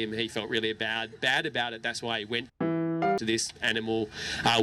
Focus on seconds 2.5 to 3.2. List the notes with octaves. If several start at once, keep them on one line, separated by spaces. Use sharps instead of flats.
E3
G3 F5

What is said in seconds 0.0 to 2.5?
him. He felt really bad bad about it. That's why he went